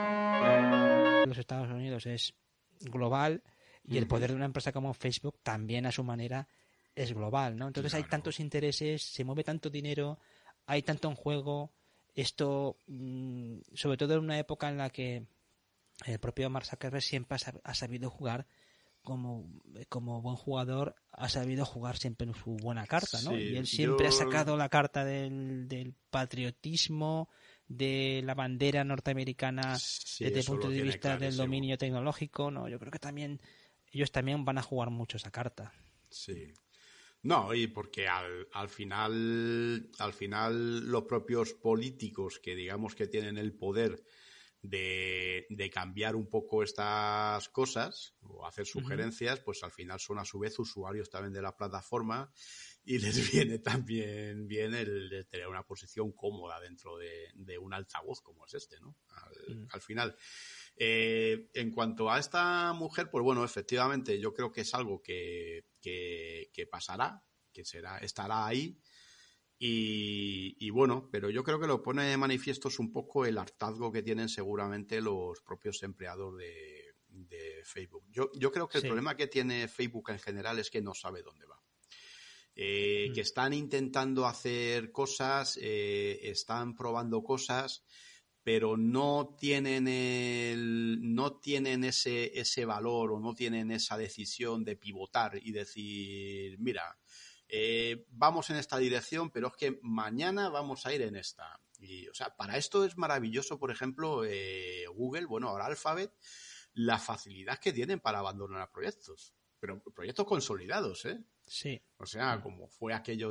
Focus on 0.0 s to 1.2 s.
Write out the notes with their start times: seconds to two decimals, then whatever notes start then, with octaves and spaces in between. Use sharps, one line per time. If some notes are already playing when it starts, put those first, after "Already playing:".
Already playing: G#3
0.33 C#5
0.41 B2 D#5
0.72 C#5
0.88 D#4
1.05 C#5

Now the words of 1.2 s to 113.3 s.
los Estados Unidos es global y el poder de una empresa como Facebook también a su manera es global, ¿no? Entonces hay tantos intereses, se mueve tanto dinero, hay tanto en juego. Esto, mm, sobre todo en una época en la que el propio Mark Zuckerberg siempre ha sabido jugar como, como buen jugador, ha sabido jugar siempre en su buena carta, ¿no? y él siempre ha sacado la carta del, del patriotismo, de la bandera norteamericana desde el punto de vista del dominio tecnológico, ¿no? Yo creo que también ellos también van a jugar mucho esa carta. Sí. No, y porque al, al final, al final los propios políticos que digamos que tienen el poder de, de, cambiar un poco estas cosas o hacer sugerencias, pues al final son a su vez usuarios también de la plataforma y les viene también bien el tener una posición cómoda dentro de, de un altavoz como es este, ¿no? Al, mm. al final. Eh, en cuanto a esta mujer, pues bueno, efectivamente, yo creo que es algo que, que, que pasará, que será, estará ahí y, bueno, pero yo creo que lo pone de manifiesto es un poco el hartazgo que tienen seguramente los propios empleados de, Facebook. Yo, yo, creo que el problema que tiene Facebook en general es que no sabe dónde va. Eh, mm. Que están intentando hacer cosas, eh, están probando cosas, pero no tienen el, no tienen ese, ese valor o no tienen esa decisión de pivotar y decir, mira, eh, vamos en esta dirección, pero es que mañana vamos a ir en esta. Y, o sea, para esto es maravilloso, por ejemplo, eh, Google, bueno, ahora Alphabet, la facilidad que tienen para abandonar proyectos. Pero proyectos consolidados, ¿eh? Sí. O sea, como fue aquello